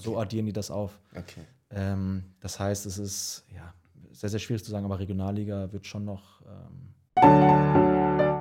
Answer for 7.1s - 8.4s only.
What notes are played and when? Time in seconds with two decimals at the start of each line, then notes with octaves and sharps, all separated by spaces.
7.17 F#5
7.22 D2 D3 F#3 A5
7.41 F#5
7.49 A5
7.75 D2 D3 F#3
8.19 D5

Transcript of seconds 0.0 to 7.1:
so addieren die das auf. Okay. Ähm, das heißt, es ist ja, sehr, sehr schwierig zu sagen, aber Regionalliga wird schon noch, ähm,